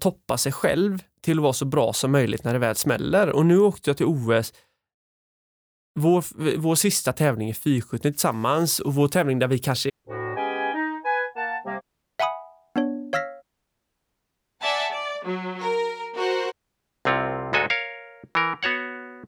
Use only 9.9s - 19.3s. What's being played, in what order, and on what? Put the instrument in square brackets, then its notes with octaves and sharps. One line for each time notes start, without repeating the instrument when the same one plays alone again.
[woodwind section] D2 A2 F#4
G#3 B3 C#4 G4 G5 G#5
D#4
B4 G#5
A#3 F#5 A5
C3 G3 A#3
[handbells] E5 F#5 G#5 B5 D#6
B3 D4 C#5
C#5 F5 E6 F6 A#6 B6
[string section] D5 E5 F#5 G#5 A5
D5
F#3
A#4
F#4 A#4 C5 F#5
[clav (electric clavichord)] C2 C3 C4 F4 C#5
D2 G#2 G#3 F#4 A4 G#5
A#4 C#5 F5
E3 A#4
B3 F#4 C#5 F#5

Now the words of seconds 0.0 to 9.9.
toppar sig själv till att vara så bra som möjligt när det väl smäller. Och nu åkte jag till OS vår, vår sista tävling är fyrskjutning tillsammans och vår tävling där vi kanske